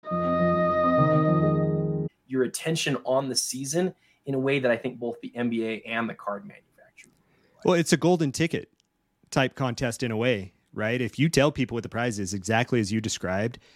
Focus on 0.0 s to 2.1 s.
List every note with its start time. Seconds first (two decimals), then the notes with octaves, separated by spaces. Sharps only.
0.10 F2 D#5
0.24 C4
0.39 F2
0.54 F2
0.69 F3
0.84 C4
0.98 D#3
1.13 D#3
1.27 F2
1.43 G#3